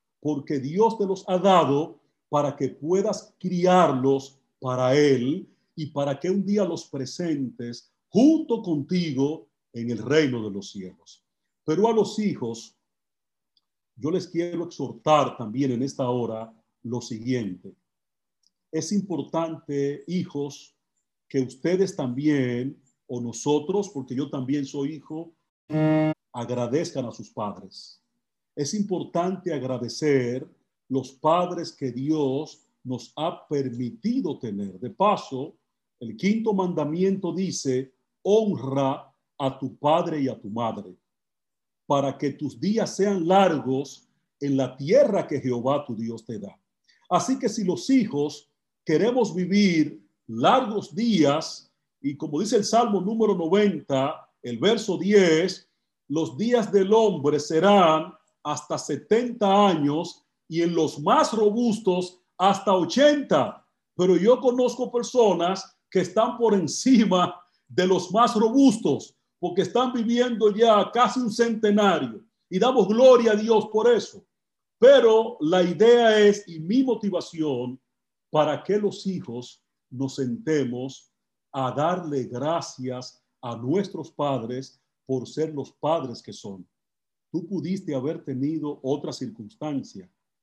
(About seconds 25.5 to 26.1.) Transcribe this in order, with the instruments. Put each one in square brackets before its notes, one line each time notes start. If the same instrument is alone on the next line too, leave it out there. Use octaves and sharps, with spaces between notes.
[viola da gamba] D#3